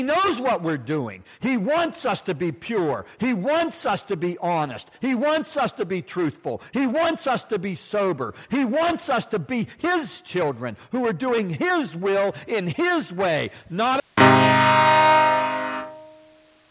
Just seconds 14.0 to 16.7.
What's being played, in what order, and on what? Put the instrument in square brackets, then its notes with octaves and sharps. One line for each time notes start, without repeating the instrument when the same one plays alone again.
[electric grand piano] G#2 C3 [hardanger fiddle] D#4